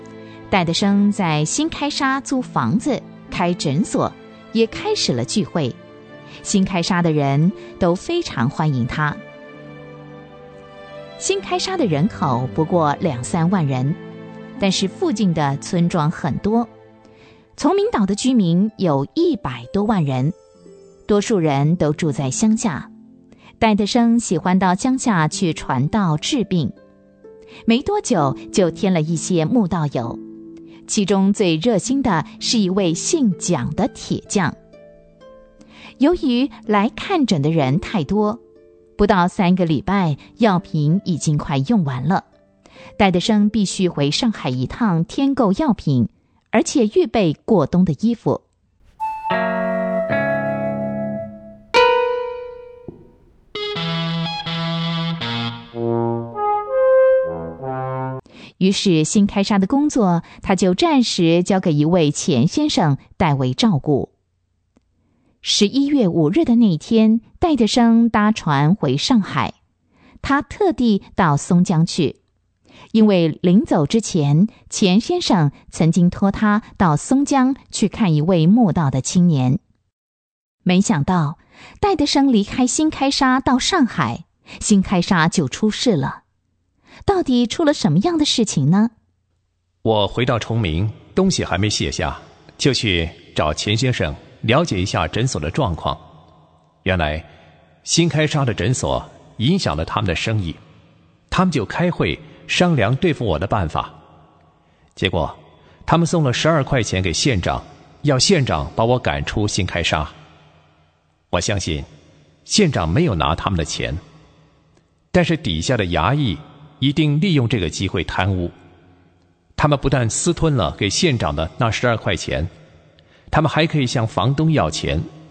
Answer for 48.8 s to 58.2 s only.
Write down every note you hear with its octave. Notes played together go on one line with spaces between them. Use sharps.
A5
F#3 A#3 E5
C#2 G#2 C#4
A#4 B4
G#4
E3
G#5
E3
A#2
A#2
G#4
C5
E2
C3